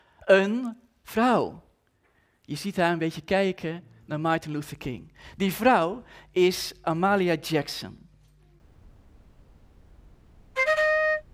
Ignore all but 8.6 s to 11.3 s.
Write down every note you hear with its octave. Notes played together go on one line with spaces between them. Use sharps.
C5
D#5
D#5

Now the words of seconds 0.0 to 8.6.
een vrouw. Je ziet haar een beetje kijken naar Martin Luther King. Die vrouw is Amalia Jackson.